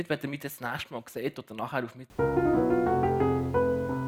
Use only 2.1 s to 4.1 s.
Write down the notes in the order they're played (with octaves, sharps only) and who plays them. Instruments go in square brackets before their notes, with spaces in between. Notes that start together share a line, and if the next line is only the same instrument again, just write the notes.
[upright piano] C#2 A#4
F4
D#4
B2 F#3 B3 E4
F4
F1 F#4
G4
F2 C3 G#4
F1 B4
C3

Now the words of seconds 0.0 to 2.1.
nicht, wenn ihr mich das nächste Mal seht oder nachher auf mich